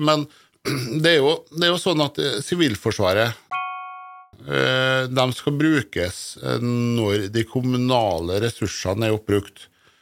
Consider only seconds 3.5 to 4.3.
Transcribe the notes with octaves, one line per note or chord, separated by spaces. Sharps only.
F#5 C#6 F6 C#7 D#7 G7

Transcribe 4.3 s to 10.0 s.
eh, de skal brukes eh, når de kommunale ressursene er oppbrukt.